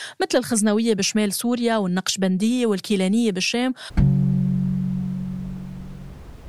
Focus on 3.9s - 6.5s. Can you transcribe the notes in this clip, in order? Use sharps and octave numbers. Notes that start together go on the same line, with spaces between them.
C#3 F#3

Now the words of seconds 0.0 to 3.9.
مثل الخزنوية بشمال سوريا والنقشبندية والكيلانية بالشام